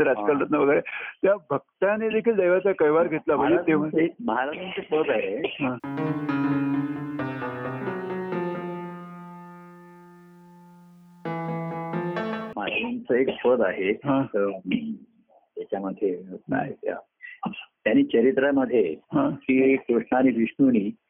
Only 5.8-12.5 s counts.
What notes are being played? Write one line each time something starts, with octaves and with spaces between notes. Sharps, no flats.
C#3
D#3
D3
C#3
D3
C#3
D3
D3
C3
B2
C3
G3
F#3
F#3
F3
F3
E3
E3
E3
F3
A3
A3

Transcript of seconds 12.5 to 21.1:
महाराजांचं एक पद आहे. हा. त्याच्यामध्ये त्यांनी चरित्रामध्ये. की कृष्ण आणि विष्णूनी